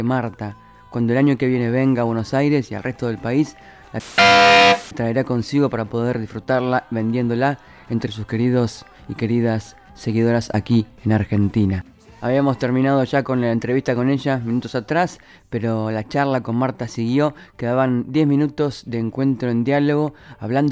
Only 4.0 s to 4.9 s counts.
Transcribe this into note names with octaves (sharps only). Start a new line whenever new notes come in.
B4 F5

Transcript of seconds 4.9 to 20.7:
traerá consigo para poder disfrutarla vendiéndola entre sus queridos y queridas seguidoras aquí en Argentina. Habíamos terminado ya con la entrevista con ella minutos atrás, pero la charla con Marta siguió. Quedaban 10 minutos de encuentro en diálogo, hablando